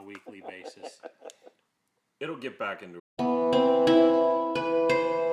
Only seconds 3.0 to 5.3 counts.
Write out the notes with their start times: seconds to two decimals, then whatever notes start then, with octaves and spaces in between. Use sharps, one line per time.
3.19 E3 B3
3.53 C4
3.87 E4
4.55 E3 B4
4.89 C5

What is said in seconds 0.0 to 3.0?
weekly basis. It'll get back into